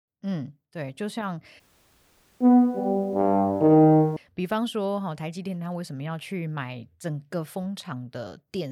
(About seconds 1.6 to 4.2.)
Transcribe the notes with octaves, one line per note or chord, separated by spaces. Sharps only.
B3
G3
G2
D#3